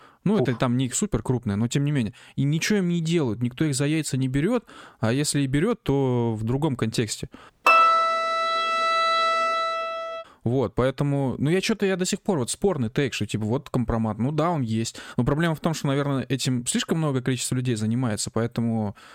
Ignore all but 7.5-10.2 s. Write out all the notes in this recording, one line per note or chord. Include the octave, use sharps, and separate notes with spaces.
E5 E6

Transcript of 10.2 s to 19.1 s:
Вот, поэтому, ну я что-то, я до сих пор вот спорный тейк, что типа вот компромат, ну да, он есть. Но проблема в том, что, наверное, этим слишком много количества людей занимается, поэтому,